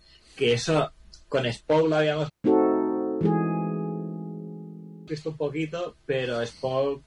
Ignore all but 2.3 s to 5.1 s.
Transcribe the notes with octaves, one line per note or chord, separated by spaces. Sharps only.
A3 C4 D#4 F#4 A4
E3 G#3 G#4